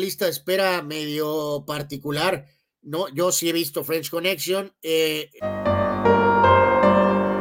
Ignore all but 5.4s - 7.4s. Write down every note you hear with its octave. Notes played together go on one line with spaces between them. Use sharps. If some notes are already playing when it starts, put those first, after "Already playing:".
Already playing: G1 D#5
G1 D5
G2 A#4
G1 C5
G2 D5